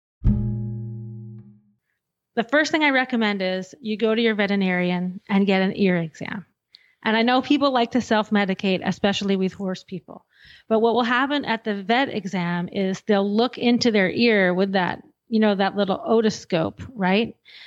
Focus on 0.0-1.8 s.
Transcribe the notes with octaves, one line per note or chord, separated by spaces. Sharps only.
A#2 G#3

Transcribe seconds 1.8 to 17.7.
The first thing I recommend is you go to your veterinarian and get an ear exam. And I know people like to self medicate, especially with horse people. But what will happen at the vet exam is they'll look into their ear with that, you know, that little otoscope, right?